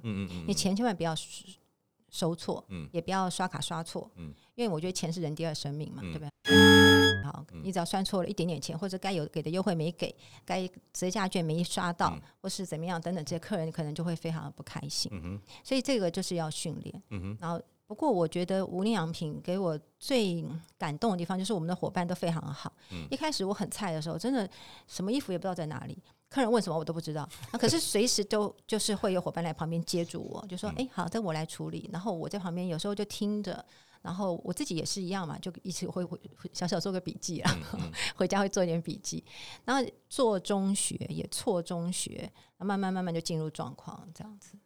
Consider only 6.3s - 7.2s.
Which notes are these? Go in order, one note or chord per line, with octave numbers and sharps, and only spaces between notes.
G2 C#4 A4 G#6